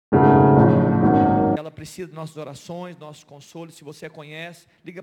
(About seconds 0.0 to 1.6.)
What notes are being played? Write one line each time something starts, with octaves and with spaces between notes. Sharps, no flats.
G#1 F#2 C#3 F#3 A3
A1 A2 F3
G#1 F#2 D#3 F#3 A#3